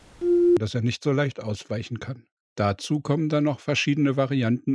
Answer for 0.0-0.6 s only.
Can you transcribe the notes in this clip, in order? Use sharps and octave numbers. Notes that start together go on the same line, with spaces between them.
F4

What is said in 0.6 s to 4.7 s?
dass er nicht so leicht ausweichen kann. Dazu kommen dann noch verschiedene Varianten